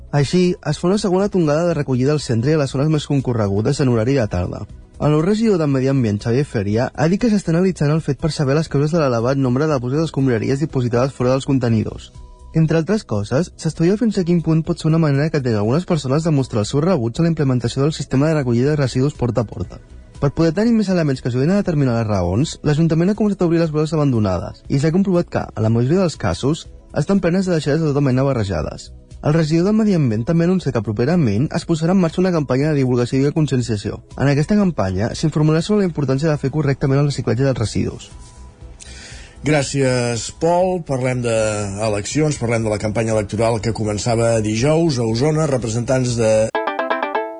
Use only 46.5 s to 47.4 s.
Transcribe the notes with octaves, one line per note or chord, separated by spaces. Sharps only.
E4 A4
D4 G4
C4 E4
C4 E4
D4 G4
E4 A4